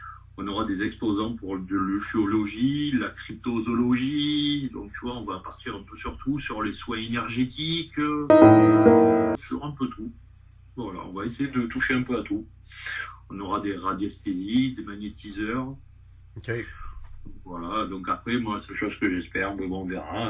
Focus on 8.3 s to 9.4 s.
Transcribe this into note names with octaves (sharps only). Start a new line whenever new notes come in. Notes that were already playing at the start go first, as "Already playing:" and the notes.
Already playing: D#4 E4 D#5
A2
A#3